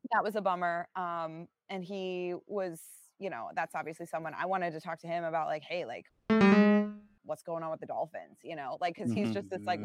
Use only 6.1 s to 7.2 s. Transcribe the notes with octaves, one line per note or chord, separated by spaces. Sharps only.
A3
G3
G#3